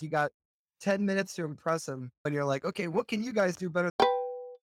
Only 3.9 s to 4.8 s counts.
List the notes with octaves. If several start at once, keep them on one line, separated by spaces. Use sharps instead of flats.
B4 G5